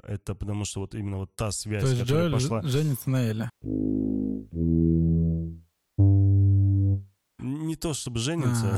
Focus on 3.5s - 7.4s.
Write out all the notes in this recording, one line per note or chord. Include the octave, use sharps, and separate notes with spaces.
G#1
E2
G2